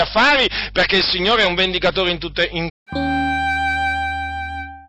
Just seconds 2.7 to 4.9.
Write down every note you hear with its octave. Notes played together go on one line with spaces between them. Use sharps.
D#2 C#4 G5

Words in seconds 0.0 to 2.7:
affari, perché il Signore è un vendicatore in tutte, in